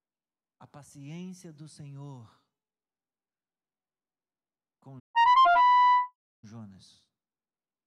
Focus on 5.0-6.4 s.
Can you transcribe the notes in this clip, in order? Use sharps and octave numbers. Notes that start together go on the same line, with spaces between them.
A#5
B5
C6
F5
B5